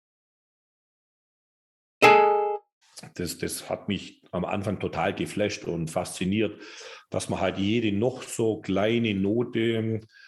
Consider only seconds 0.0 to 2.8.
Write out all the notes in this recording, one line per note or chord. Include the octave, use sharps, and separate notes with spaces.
G#4 A4 D#5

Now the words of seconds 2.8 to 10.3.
das, das hat mich am Anfang total geflasht und fasziniert, dass man halt jede noch so kleine Note